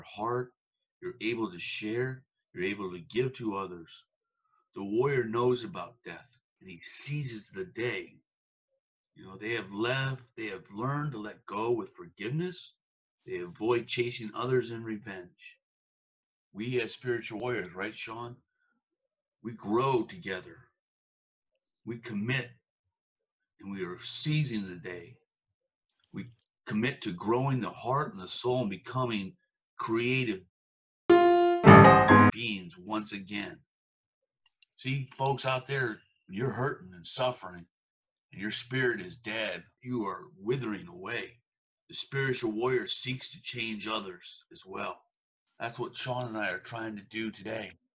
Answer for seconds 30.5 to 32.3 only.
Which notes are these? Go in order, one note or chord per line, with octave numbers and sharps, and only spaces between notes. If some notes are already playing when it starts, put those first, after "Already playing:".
F4
A1 G2 D3 G3 A3
C5 F#5 G#5 D#6 A#6
G#2 B3 C6 G#6